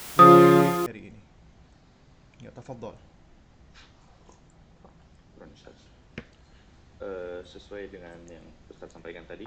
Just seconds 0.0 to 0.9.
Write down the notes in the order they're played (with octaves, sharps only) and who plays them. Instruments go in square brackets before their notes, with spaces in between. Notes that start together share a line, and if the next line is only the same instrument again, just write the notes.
[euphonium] C#3 [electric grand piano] F3 [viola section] F4 [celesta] D#6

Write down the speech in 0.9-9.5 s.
hari ini. Ya tafadhol. Uh, sesuai dengan yang Ustaz sampaikan tadi